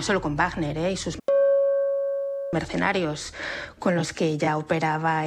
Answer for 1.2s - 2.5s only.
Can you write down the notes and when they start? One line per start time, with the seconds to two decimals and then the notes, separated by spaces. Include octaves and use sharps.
1.28 C#5